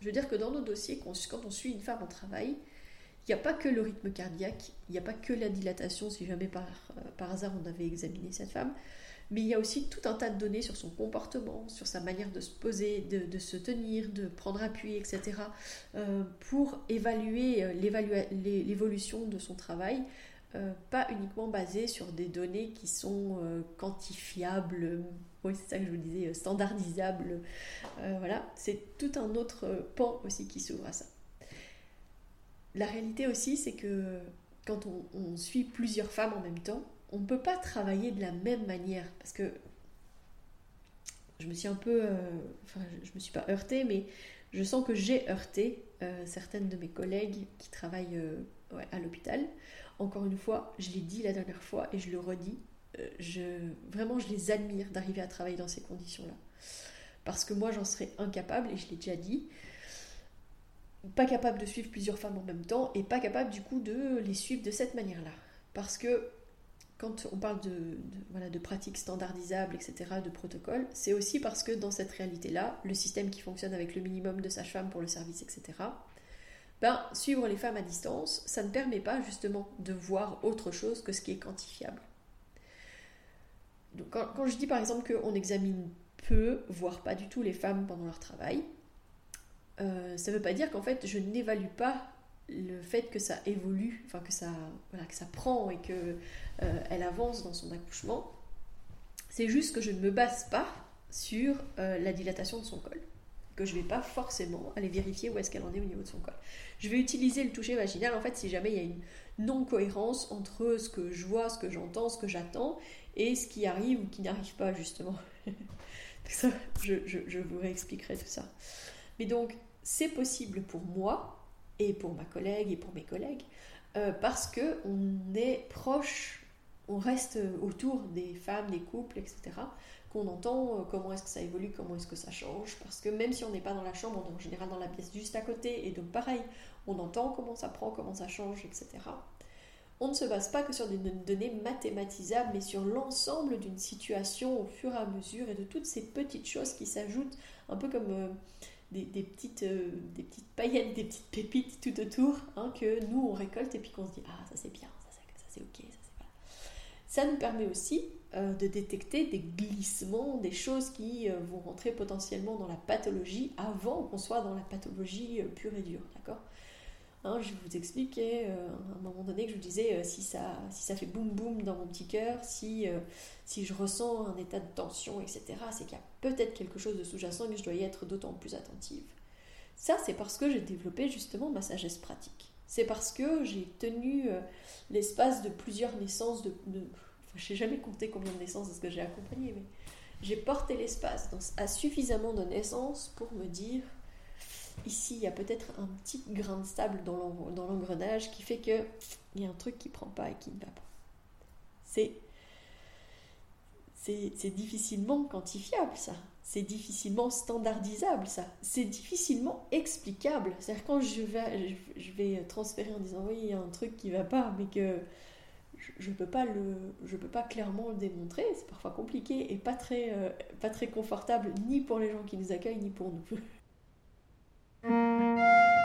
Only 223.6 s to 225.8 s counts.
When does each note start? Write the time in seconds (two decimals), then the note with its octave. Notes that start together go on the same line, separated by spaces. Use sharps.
224.86 A#3
225.39 F5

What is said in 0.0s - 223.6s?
Je veux dire que dans nos dossiers, quand on suit une femme en travail, il n'y a pas que le rythme cardiaque, il n'y a pas que la dilatation, si jamais par, euh, par hasard on avait examiné cette femme, mais il y a aussi tout un tas de données sur son comportement, sur sa manière de se poser, de, se tenir, de prendre appui, etc., euh, pour évaluer l'évolution de son travail euh, pas uniquement basé sur des données qui sont euh, quantifiables, oui c'est ça que je vous disais, euh, standardisables. voilà, c'est tout un autre pan aussi qui s'ouvre à ça. La réalité aussi, c'est que quand on, suit plusieurs femmes en même temps, on ne peut pas travailler de la même manière parce que je me suis un peu, enfin, je, me suis pas heurtée, mais je sens que j'ai heurté certaines de mes collègues qui travaillent à l'hôpital. Encore une fois, je l'ai dit la dernière fois et je le redis, vraiment, je les admire d'arriver à travailler dans ces conditions-là. Parce que moi, j'en serais incapable, et je l'ai déjà dit, pas capable de suivre plusieurs femmes en même temps, et pas capable du coup de les suivre de cette manière-là. Parce que quand on parle de, voilà, de pratiques standardisables, etc., de protocoles, c'est aussi parce que dans cette réalité-là, le système qui fonctionne avec le minimum de sages-femmes pour le service, etc., ben, suivre les femmes à distance, ça ne permet pas justement de voir autre chose que ce qui est quantifiable. Donc, quand, quand je dis par exemple qu'on examine peu, voire pas du tout les femmes pendant leur travail, euh, ça ne veut pas dire qu'en fait je n'évalue pas le fait que ça évolue, enfin que ça, voilà, que ça prend et que euh, elle avance dans son accouchement. C'est juste que je ne me base pas sur euh, la dilatation de son col, que je ne vais pas forcément aller vérifier où est-ce qu'elle en est au niveau de son col. Je vais utiliser le toucher vaginal en fait si jamais il y a une non-cohérence entre ce que je vois, ce que j'entends, ce que j'attends et ce qui arrive ou qui n'arrive pas justement. ça, je, je, vous réexpliquerai tout ça. Mais donc, c'est possible pour moi et pour ma collègue et pour mes collègues euh, parce que on est proche, on reste autour des femmes, des couples, etc. Qu'on entend euh, comment est-ce que ça évolue, comment est-ce que ça change. Parce que même si on n'est pas dans la chambre, on est en général dans la pièce juste à côté, et donc pareil, on entend comment ça prend, comment ça change, etc on ne se base pas que sur des données mathématisables, mais sur l'ensemble d'une situation au fur et à mesure et de toutes ces petites choses qui s'ajoutent, un peu comme euh, des, petites, euh, des petites paillettes, des petites pépites tout autour, hein, que nous on récolte et puis qu'on se dit Ah, ça c'est bien, ça, c'est ok, ça c'est pas. Ça nous permet aussi euh, de détecter des glissements, des choses qui vont rentrer potentiellement dans la pathologie avant qu'on soit dans la pathologie pure et dure, d'accord? Hein, je vous expliquais euh, à un moment donné que je vous disais euh, si, ça, si ça fait boum boum dans mon petit cœur, si, euh, si je ressens un état de tension, etc., c'est qu'il y a peut-être quelque chose de sous-jacent et que je dois y être d'autant plus attentive. Ça, c'est parce que j'ai développé justement ma sagesse pratique. C'est parce que j'ai tenu l'espace de plusieurs naissances, de, de... Je n'ai jamais compté combien de naissances est-ce que j'ai accompagné, mais j'ai porté l'espace à suffisamment de naissances pour me dire Ici, il y a peut-être un petit grain de sable dans l'engrenage qui fait que il y a un truc qui prend pas et qui ne va pas. C'est difficilement quantifiable ça. C'est difficilement standardisable ça. C'est difficilement explicable. C'est-à-dire quand je vais, transférer en disant oui, il y a un truc qui va pas, mais que je ne peux, pas peux pas clairement le démontrer. C'est parfois compliqué et pas très, euh, pas très confortable ni pour les gens qui nous accueillent ni pour nous.